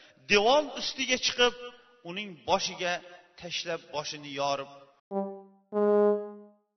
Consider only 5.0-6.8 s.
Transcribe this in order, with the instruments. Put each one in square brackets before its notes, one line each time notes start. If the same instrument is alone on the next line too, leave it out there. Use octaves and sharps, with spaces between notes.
[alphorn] G3
G#3